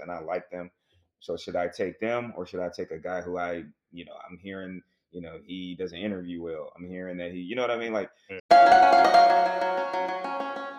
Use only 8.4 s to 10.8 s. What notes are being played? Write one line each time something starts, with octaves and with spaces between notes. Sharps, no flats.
C#4 F5
F#3
F#5
C#4
F5
F#3
D#5
F#3 F5
F#3
F#3
F#3
C#4
F#3
F#3
C#4
C#4
C#4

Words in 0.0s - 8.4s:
and I like them. So should I take them or should I take a guy who I, you know, I'm hearing, you know, he doesn't interview well. I'm hearing that he, you know what I mean? Like, yeah.